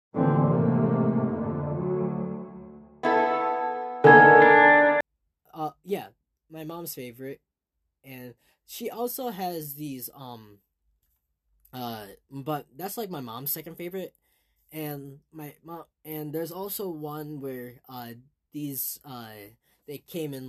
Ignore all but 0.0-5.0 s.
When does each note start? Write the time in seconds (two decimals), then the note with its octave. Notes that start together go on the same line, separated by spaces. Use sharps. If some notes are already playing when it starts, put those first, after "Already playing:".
0.14 A1 D#2 D3 E3 F3 C4
0.46 G#2 C3 A3 A#3
1.32 F2 D3
1.76 D2 F#3
3.03 B3 E4 A4
4.04 D3 D#3 A#3 B3 A4 G#5 G#6
4.42 D4 A#4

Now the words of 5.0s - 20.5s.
Uh, yeah, my mom's favorite and she also has these um uh but that's like my mom's second favorite and my mom and there's also one where uh these uh they came in